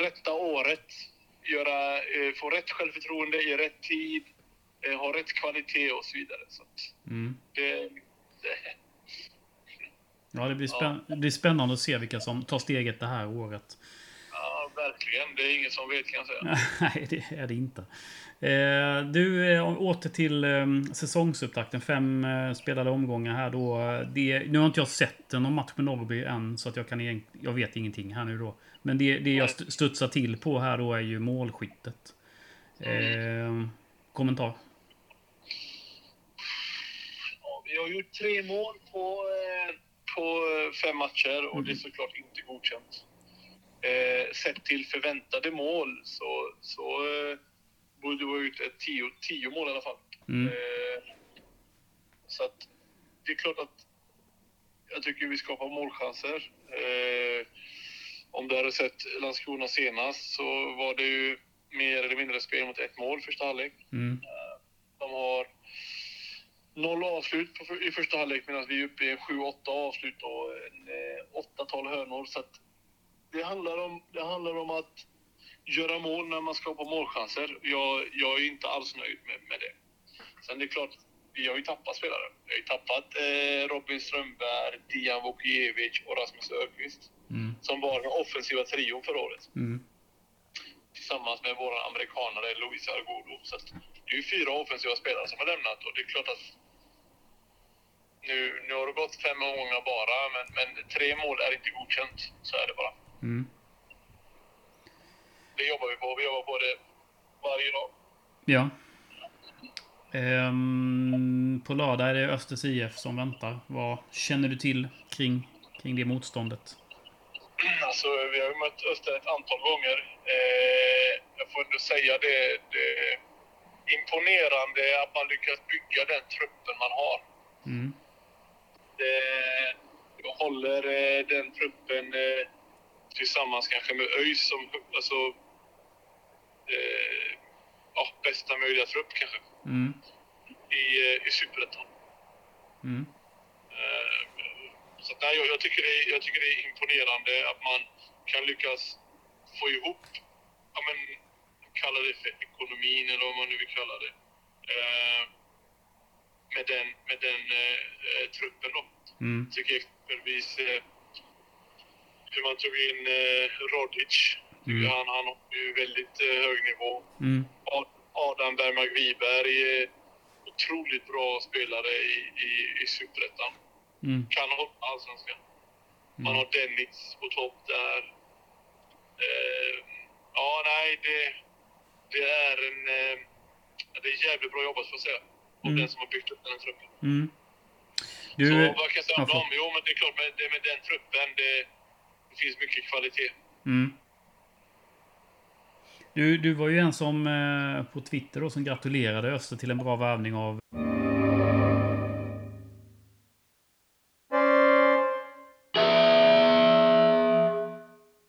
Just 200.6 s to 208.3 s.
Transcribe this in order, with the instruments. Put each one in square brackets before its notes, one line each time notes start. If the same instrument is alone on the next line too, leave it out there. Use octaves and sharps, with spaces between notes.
[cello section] D#2 G#2 C4 C#4 D5 D#5
[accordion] C#4 D5 [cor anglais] C5
[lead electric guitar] G#4 E5